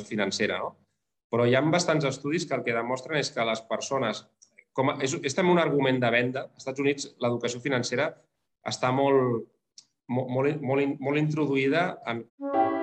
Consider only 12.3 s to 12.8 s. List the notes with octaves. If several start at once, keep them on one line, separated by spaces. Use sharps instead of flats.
C#4
E4 G4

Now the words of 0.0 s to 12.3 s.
sí. financera, no? Però hi ha bastants estudis que el que demostren és que les persones... Com a, és, és també un argument de venda. Als Estats Units l'educació financera està molt, molt, molt, molt introduïda en,